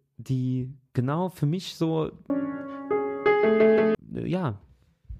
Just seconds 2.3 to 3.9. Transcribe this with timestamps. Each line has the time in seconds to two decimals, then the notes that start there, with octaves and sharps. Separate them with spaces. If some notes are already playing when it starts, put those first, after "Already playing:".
Already playing: C#4 D4
2.91 G#4
3.26 G#4
3.43 A3
3.60 A3
3.78 A3